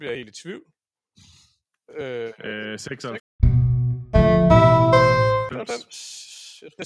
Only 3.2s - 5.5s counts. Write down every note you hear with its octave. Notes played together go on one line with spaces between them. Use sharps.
B2
D3 F3 A3
A1 B2 E4
C5